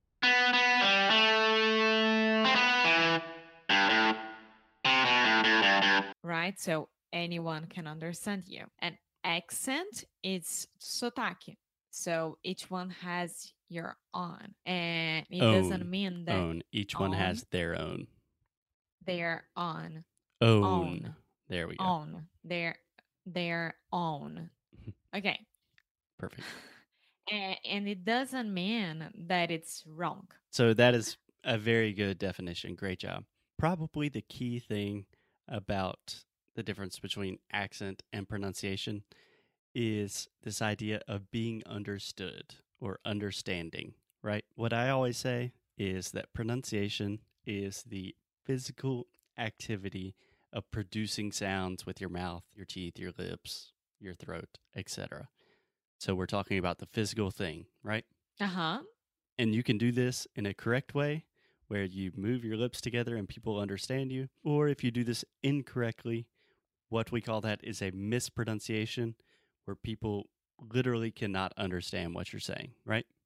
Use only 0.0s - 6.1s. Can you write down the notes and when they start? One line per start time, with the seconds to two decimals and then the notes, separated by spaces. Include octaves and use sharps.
0.23 B3
0.53 B3
0.81 G3
1.10 A3
2.45 C4
2.55 B3
2.84 E3
3.70 G2
3.89 A2
4.85 C3
5.05 B2
5.24 A2
5.44 A2
5.62 G2
5.82 G2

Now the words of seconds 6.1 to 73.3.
right? So anyone can understand you. And accent is sotaque. So each one has your own. And it Own. doesn't mean that Own. Each one has their own. they're on, Own. Own. There we go. own, their their own. Mm-hmm. Okay. Perfect. and, and it doesn't mean that it's wrong. So, that is a very good definition. Great job. Probably the key thing about the difference between accent and pronunciation is this idea of being understood or understanding, right? What I always say is that pronunciation is the physical activity of producing sounds with your mouth, your teeth, your lips, your throat, etc. So we're talking about the physical thing, right? Uh huh. And you can do this in a correct way where you move your lips together and people understand you. Or if you do this incorrectly, what we call that is a mispronunciation where people literally cannot understand what you're saying, right?